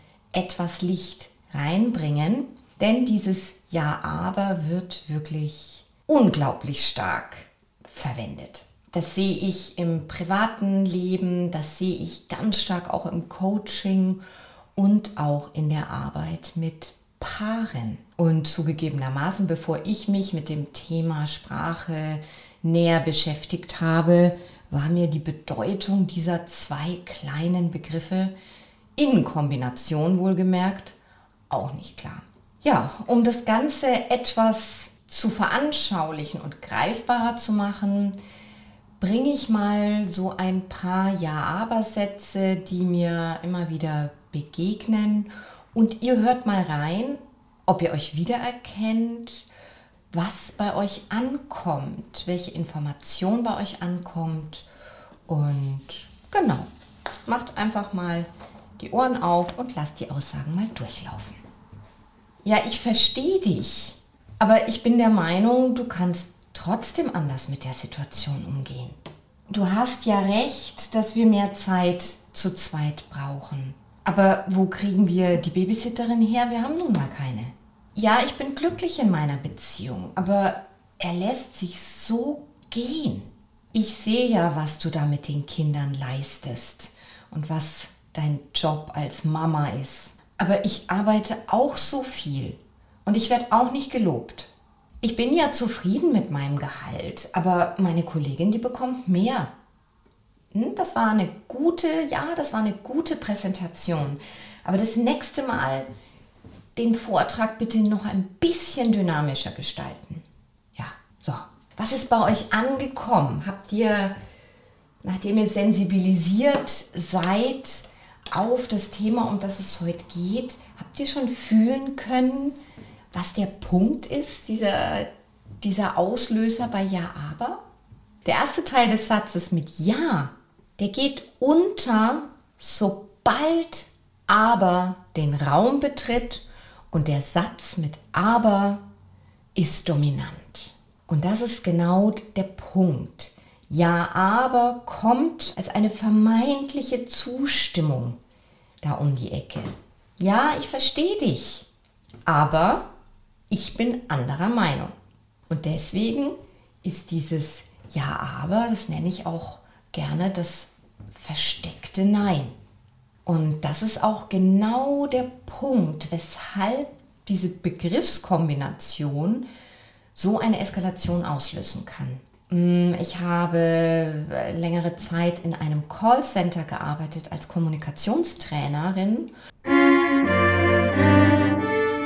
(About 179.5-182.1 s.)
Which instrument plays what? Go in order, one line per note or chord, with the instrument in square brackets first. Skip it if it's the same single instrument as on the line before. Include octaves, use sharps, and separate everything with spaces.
[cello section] C#4 F4
F#2 A#3 F4 C5 D5
G2 B2 C4 D4 D#4 G4
D4 A4